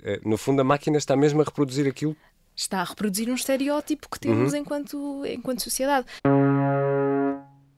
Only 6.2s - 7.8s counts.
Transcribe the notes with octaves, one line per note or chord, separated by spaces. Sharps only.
C#3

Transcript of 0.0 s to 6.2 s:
no fundo a máquina está mesmo a reproduzir aquilo está a reproduzir um estereótipo que temos uhum. enquanto, enquanto sociedade.